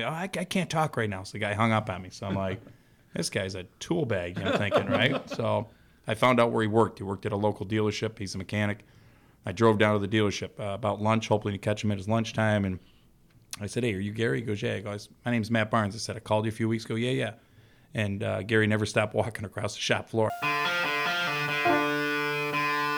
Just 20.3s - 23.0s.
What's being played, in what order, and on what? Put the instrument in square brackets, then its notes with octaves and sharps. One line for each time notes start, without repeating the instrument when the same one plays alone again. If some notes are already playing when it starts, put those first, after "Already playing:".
Already playing: [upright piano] F5
[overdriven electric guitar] D3
F3
D3
F3
D3
D3
[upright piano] F4
D4
[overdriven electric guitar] D3